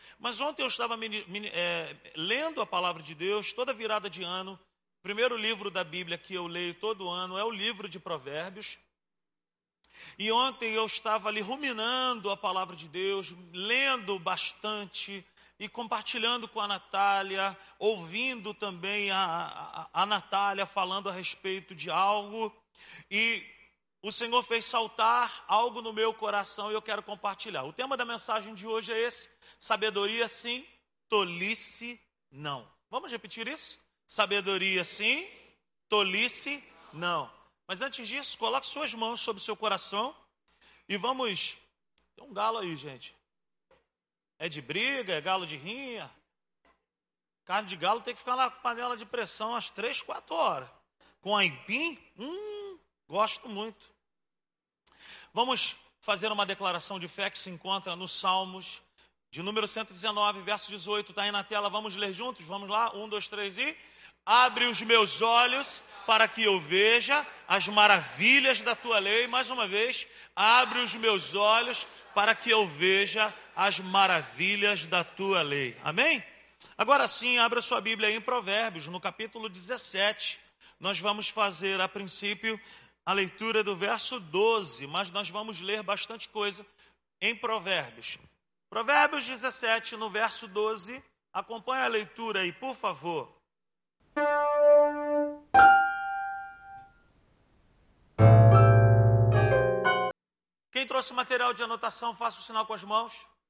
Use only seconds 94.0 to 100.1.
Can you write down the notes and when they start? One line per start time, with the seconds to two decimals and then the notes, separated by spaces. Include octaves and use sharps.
94.16 D4
95.54 G5 F6
98.18 B1 A2
98.51 G4 E6
99.32 G4 G#4 D#5
99.51 C5
99.85 F#5 C6 F#6